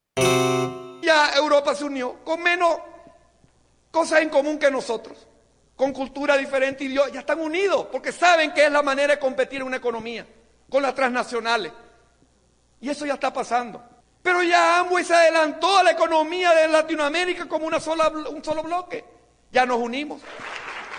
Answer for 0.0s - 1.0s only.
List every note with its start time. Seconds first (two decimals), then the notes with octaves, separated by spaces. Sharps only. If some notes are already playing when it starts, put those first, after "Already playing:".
0.17 C3
0.21 F#4
0.25 C4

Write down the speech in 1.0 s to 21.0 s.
ya Europa se unió con menos cosas en común que nosotros, con cultura diferente y ya están unidos, porque saben que es la manera de competir en una economía, con las transnacionales. Y eso ya está pasando. Pero ya Amway se adelantó a la economía de Latinoamérica como una sola, un solo bloque. Ya nos unimos.